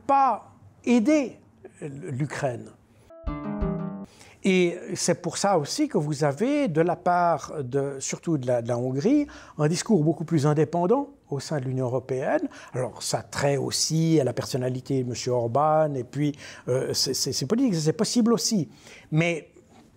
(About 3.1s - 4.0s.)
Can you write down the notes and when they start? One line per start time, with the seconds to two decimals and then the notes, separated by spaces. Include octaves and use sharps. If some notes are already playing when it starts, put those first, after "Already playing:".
Already playing: E4
3.27 D3 D#3 D4
3.44 G#2 G#3
3.61 G2 E3 G3
3.79 G2 G3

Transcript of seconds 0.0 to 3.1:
pas aider l'Ukraine.